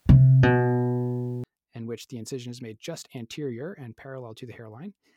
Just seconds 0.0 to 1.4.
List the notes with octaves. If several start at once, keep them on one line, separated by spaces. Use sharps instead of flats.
C3
B2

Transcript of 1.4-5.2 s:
in which the incision is made just anterior and parallel to the hairline,